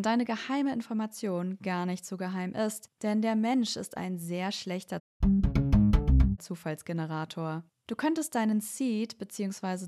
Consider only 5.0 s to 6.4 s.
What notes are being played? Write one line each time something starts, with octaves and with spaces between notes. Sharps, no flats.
G3
C#3
C#3
G#2
D3
C2
G2